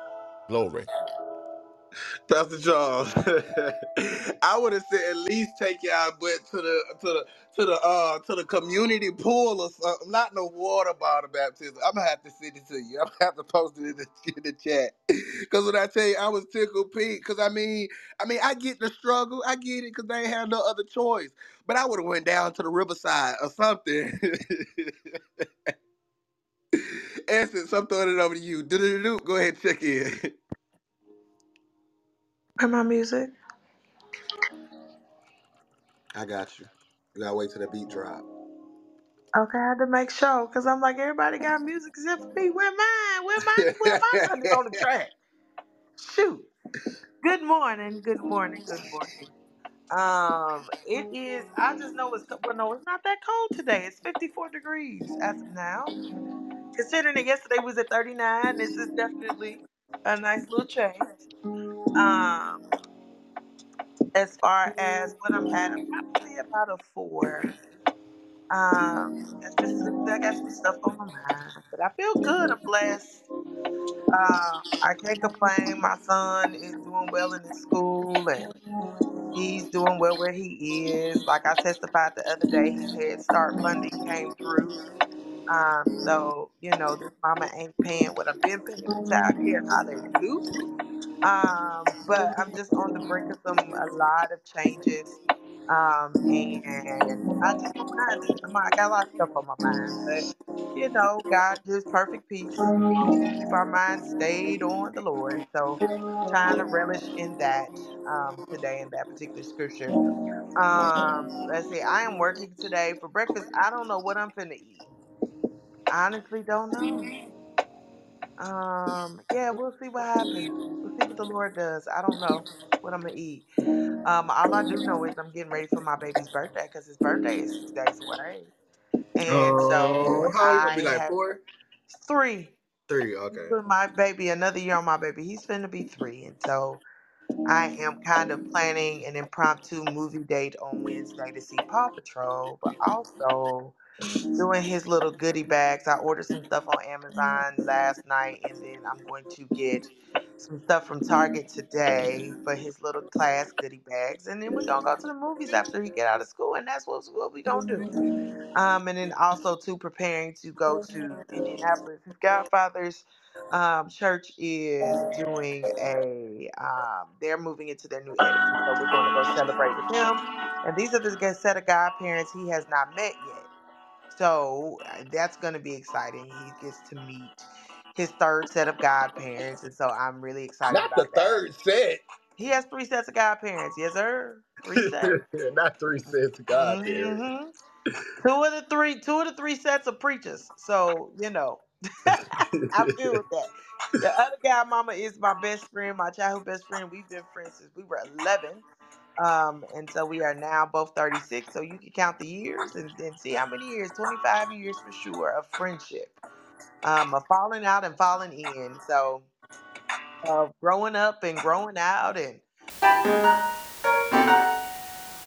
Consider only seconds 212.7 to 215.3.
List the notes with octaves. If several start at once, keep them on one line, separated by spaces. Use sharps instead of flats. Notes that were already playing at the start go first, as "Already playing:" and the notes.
G4 G5 A5 B5
G#3
A#5 F#6
A#4 C#5
B2 C4 G4 A4
F#5 A#5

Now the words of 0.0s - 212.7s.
Glory. Pastor Charles, I would have said at least take y'all butt to the to the to the uh to the community pool or something. Not no water bottle baptism. I'm gonna have to send it to you. I'm gonna have to post it in the, in the chat. Cause when I tell you I was tickled pink, cause I mean I mean I get the struggle, I get it, cause they ain't have no other choice. But I would have went down to the riverside or something. Essence, I'm throwing it over to you. Do-do-do-do. Go ahead, check in. Play my music. I got you. You gotta wait till the beat drop. Okay, I had to make sure because I'm like everybody got music except for me. Where mine? Where mine? where is on the track? Shoot. Good morning. Good morning. Good morning. Um, it is. I just know it's well. No, it's not that cold today. It's 54 degrees as of now. Considering that yesterday was at 39, this is definitely a nice little change. Um, as far as what I'm at, I'm probably about a four. Um, that's just I got some stuff on my mind, but I feel good. I'm blessed. Uh, I can't complain. My son is doing well in his school, and He's doing well where he is. Like I testified the other day, his Head Start funding came through. Um, so you know, this mama ain't paying what I've been paying for child care. Hallelujah. Um, but I'm just on the brink of some a lot of changes. Um, and I just mind I'm- I got a lot of stuff on my mind, but you know, God gives perfect peace. Keep our minds stayed on the Lord. So trying to relish in that um today in that particular scripture. Um, let's see, I am working today for breakfast. I don't know what I'm finna eat. Honestly don't know. Um, yeah, we'll see what happens. We'll see what the Lord does. I don't know what I'm gonna eat. Um, all I do know is I'm getting ready for my baby's birthday because his birthday is six days away, and so Oh, how you gonna be like four, three. three? Okay. My baby another year on my baby. He's finna be three, and so I am kind of planning an impromptu movie date on Wednesday to see Paw Patrol, but also doing his little goodie bags. I ordered some stuff on Amazon last night, and then I'm going to get some stuff from Target today for his little class goodie bags, and then we're gonna go to the movies after he get out of school, and that's what what we gonna do. Um, and then also to preparing to go to Indianapolis. His Godfather's um, church is doing a. Um, they're moving into their new so we're going to go celebrate with him. And these are the set of godparents he has not met yet. So uh, that's going to be exciting. He gets to meet his third set of godparents, and so I'm really excited about that. Not the that. third set. He has three sets of godparents. Yes, sir. Three sets. Not three sets of God parents. hmm Two of the three, two of the three sets of preachers. So you know, I'm good with that. The other guy, Mama, is my best friend, my childhood best friend. We've been friends since we were 11. Um, and so we are now both 36. So you can count the years and then see how many years 25 years for sure of friendship, um, of falling out and falling in. So of growing up and growing out and